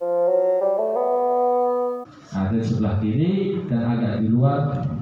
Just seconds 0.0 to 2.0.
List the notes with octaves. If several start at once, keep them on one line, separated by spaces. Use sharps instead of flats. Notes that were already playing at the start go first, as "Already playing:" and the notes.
Already playing: F3
F#3
G3
A3
B3